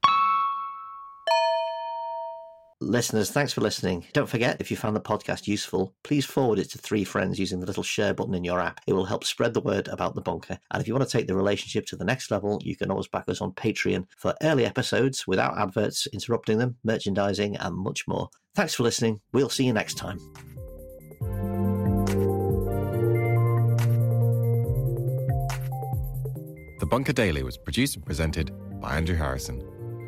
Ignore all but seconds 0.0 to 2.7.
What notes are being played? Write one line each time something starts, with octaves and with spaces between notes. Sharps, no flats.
C#6 E6
E5 A#5